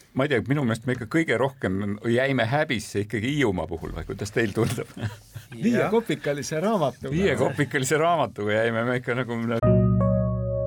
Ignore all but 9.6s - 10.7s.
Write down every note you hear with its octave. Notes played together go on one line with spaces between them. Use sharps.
C2 A#2 F#3 D#5
C#5